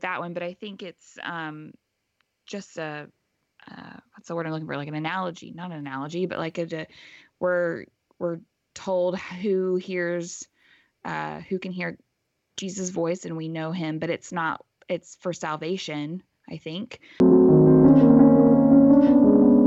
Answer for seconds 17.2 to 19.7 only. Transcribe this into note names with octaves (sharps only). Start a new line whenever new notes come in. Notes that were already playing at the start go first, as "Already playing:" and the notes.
Already playing: F#3 A3 C4
F#3
D#3
C4
C#4
A#3
C#4
A#3
A#3
C#4
D4
B3
G#3
B3